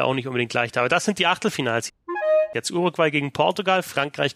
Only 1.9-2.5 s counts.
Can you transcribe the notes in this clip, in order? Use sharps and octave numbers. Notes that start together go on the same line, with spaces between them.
F4
G#5
D#5